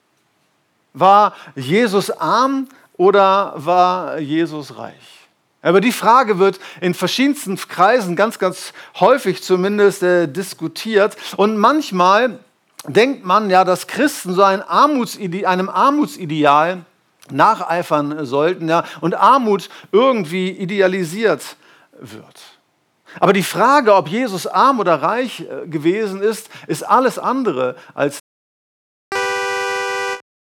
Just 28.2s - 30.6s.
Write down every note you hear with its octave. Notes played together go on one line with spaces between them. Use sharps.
G4 B4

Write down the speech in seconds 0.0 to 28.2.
War Jesus arm oder war Jesus reich? Aber die Frage wird in verschiedensten Kreisen ganz, ganz häufig zumindest äh, diskutiert. Und manchmal denkt man ja, dass Christen so ein Armutside einem Armutsideal nacheifern sollten ja, und Armut irgendwie idealisiert wird. Aber die Frage, ob Jesus arm oder reich äh, gewesen ist, ist alles andere als